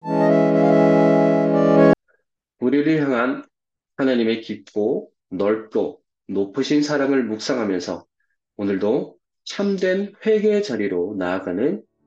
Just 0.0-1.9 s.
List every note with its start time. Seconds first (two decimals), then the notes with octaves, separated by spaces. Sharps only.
0.04 E3 G#3 C#4 A5
0.19 D#5
0.29 E5
0.54 E5
0.62 F5
0.69 E5
1.53 D5
1.77 C#5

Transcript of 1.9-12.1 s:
우리를 향한 하나님의 깊고 넓고 높으신 사랑을 묵상하면서 오늘도 참된 회개의 자리로 나아가는